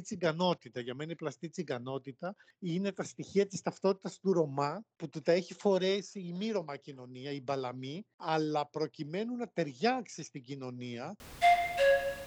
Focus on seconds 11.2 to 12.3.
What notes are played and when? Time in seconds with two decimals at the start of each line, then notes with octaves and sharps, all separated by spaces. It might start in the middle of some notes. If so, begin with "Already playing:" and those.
11.42 F5
11.78 C#5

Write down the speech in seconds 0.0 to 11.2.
τσιγκανότητα. Για μένα η πλαστή τσιγκανότητα είναι τα στοιχεία της ταυτότητας του Ρωμά που του τα έχει φορέσει η μη Ρωμά κοινωνία, η Μπαλαμή, αλλά προκειμένου να ταιριάξει στην κοινωνία,